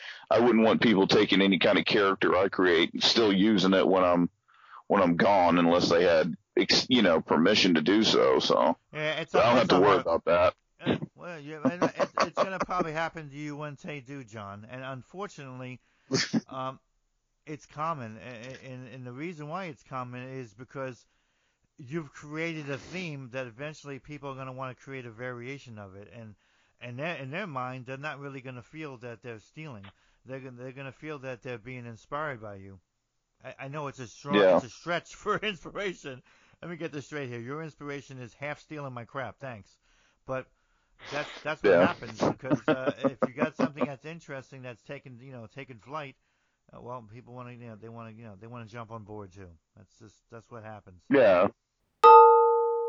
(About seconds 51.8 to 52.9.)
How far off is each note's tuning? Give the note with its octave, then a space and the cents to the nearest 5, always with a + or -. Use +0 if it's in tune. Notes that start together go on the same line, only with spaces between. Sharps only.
A#4 +0 A5 +0 D#6 +0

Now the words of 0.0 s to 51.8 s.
I wouldn't want people taking any kind of character I create and still using it when I'm when I'm gone, unless they had you know permission to do so. So yeah, it's I don't have to worry about that. Uh, well, yeah, it, it's going to probably happen to you once they do, John. And unfortunately, um, it's common, and, and the reason why it's common is because you've created a theme that eventually people are going to want to create a variation of it, and and in their mind, they're not really going to feel that they're stealing. They're gonna, they're going to feel that they're being inspired by you. I, I know it's a strong, yeah. it's a stretch for inspiration. Let me get this straight here. Your inspiration is half stealing my crap. Thanks, but that's that's what yeah. happens because uh, if you got something that's interesting that's taken you know taken flight, uh, well people want to you know they want to you know they want to jump on board too. That's just that's what happens. Yeah,